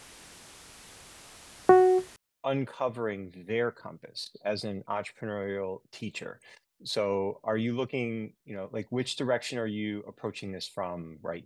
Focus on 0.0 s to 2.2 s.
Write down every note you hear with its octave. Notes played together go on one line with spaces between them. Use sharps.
F#4